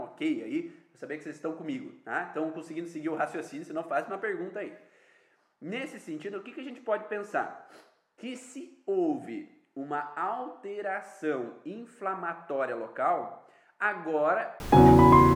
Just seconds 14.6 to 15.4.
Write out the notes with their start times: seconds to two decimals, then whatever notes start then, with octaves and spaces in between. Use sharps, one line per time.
14.72 E2 C#3 F#3 G#5
14.99 B5
15.12 C6